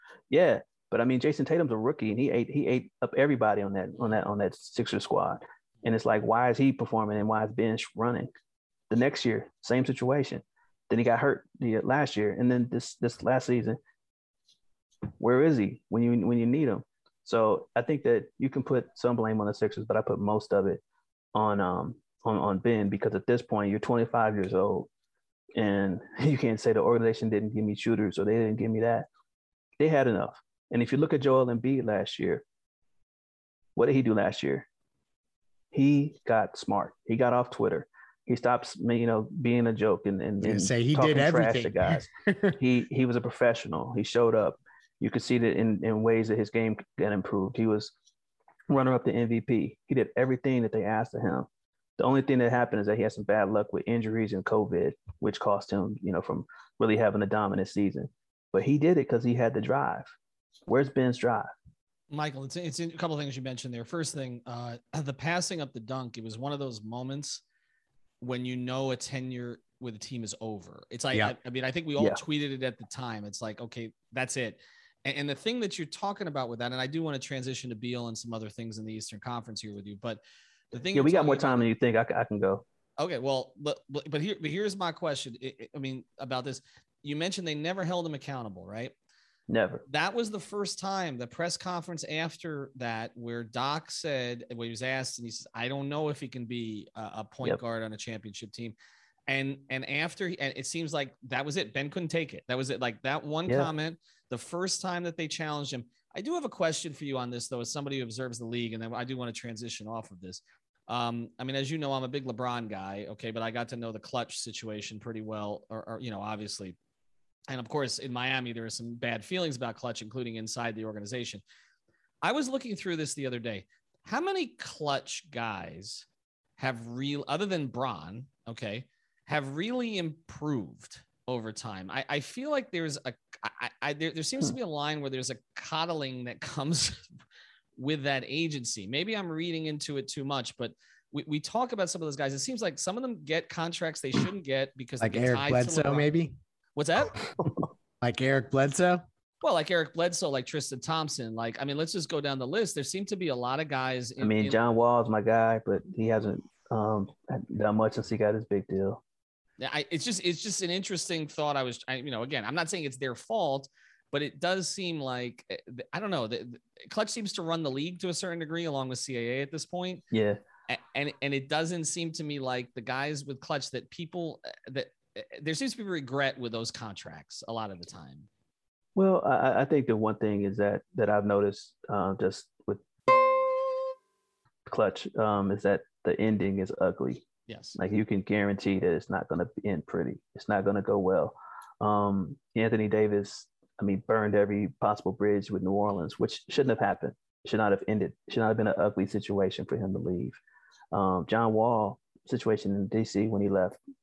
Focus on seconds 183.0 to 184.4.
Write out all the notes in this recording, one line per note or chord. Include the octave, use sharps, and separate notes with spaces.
C5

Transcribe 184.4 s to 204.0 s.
Klutch um, is that the ending is ugly. Yes. Like you can guarantee that it's not going to end pretty. It's not going to go well. Um, Anthony Davis, I mean, burned every possible bridge with New Orleans, which shouldn't have happened. Should not have ended. Should not have been an ugly situation for him to leave. Um, John Wall situation in DC when he left,